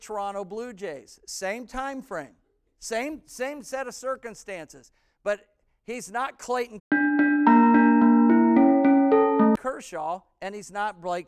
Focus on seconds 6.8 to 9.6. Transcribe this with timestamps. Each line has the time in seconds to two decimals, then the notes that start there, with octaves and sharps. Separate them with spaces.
6.92 D4
7.19 D4
7.47 A#3 A#5
7.74 D4
8.02 A#3
8.30 E4
8.56 C#4
8.85 C#4
9.12 A4
9.39 A3